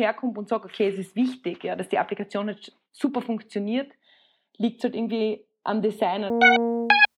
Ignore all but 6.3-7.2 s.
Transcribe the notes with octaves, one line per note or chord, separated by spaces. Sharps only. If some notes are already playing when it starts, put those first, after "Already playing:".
Already playing: A#3
F#5
G#5